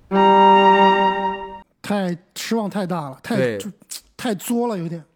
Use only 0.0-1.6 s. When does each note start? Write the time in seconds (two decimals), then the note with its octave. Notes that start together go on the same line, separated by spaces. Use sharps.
0.12 G3 A#5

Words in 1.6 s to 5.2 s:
太失望太大了，太就太作了，有点。